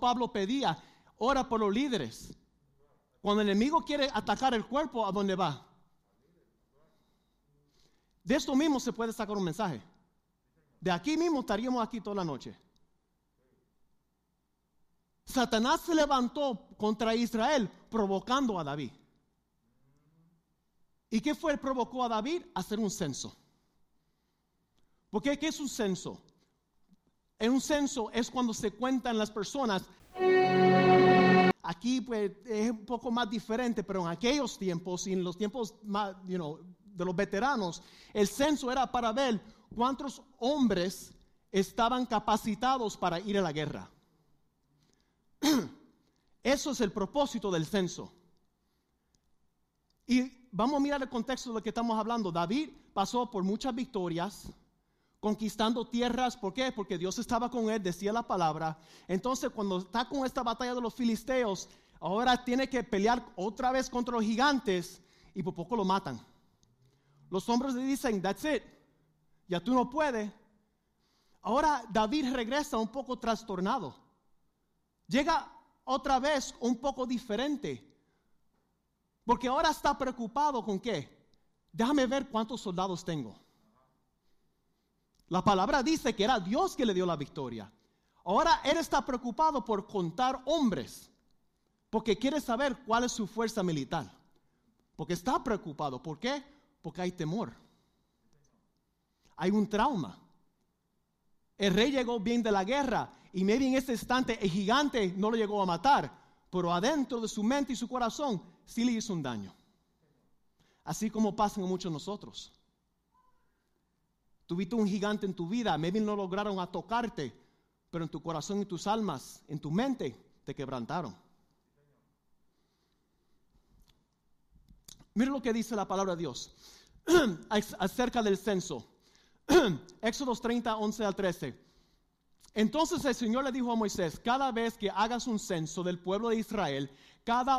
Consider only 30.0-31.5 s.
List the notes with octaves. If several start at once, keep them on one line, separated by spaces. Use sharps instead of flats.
C#3 F#3 A3 C4 F#4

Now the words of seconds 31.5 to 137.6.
Aquí pues, es un poco más diferente, pero en aquellos tiempos y en los tiempos más, de los veteranos, el censo era para ver cuántos hombres estaban capacitados para ir a la guerra. Eso es el propósito del censo. Y vamos a mirar el contexto de lo que estamos hablando. David pasó por muchas victorias, conquistando tierras. ¿Por qué? Porque Dios estaba con él, decía la palabra. Entonces, cuando está con esta batalla de los filisteos, ahora tiene que pelear otra vez contra los gigantes y por poco lo matan. Los hombres le dicen, that's it, ya tú no puedes. Ahora David regresa un poco trastornado. Llega otra vez un poco diferente. Porque ahora está preocupado con qué. Déjame ver cuántos soldados tengo. La palabra dice que era Dios que le dio la victoria. Ahora él está preocupado por contar hombres. Porque quiere saber cuál es su fuerza militar. Porque está preocupado. ¿Por qué? Porque hay temor. Hay un trauma. El rey llegó bien de la guerra y maybe en ese instante el gigante no lo llegó a matar, pero adentro de su mente y su corazón sí le hizo un daño. Así como pasa muchos de nosotros. Tuviste un gigante en tu vida, maybe no lograron a tocarte, pero en tu corazón y tus almas, en tu mente, te quebrantaron. Mira lo que dice la palabra de Dios acerca del censo. Éxodos 30, 11 al 13. Entonces el Señor le dijo a Moisés, cada vez que hagas un censo del pueblo de Israel, cada